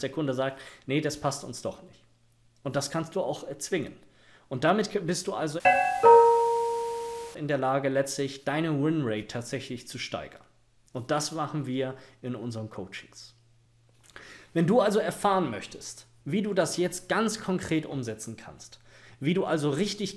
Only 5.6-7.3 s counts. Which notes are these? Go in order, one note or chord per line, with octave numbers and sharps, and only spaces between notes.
C#5 F#5 G5 G#6 E7
A#4 C#5 A#5